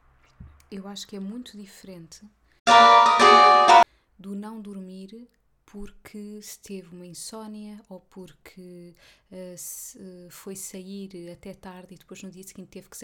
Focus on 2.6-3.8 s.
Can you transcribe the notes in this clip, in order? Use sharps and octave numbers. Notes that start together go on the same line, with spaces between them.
A#4 B4 D5 F5
D#5
F#4 G#4 C5 D5
F4 F#4 A#4 B4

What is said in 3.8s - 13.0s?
do não dormir porque se teve uma insónia ou porque uh, se, uh, foi sair até tarde e depois no dia seguinte teve que se